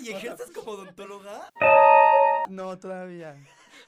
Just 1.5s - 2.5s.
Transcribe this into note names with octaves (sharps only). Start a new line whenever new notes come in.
C#5 D#5 A5 A#5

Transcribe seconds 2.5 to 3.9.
No, todavía.